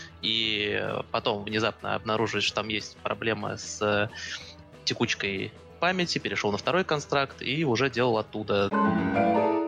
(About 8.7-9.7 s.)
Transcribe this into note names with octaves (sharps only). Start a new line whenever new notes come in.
G#3 C#4 A4 C6 F#6
F2 A2
C#2 F#2
A2 B4 D5 F5 D7
E4 G#4 A4 D5 A#5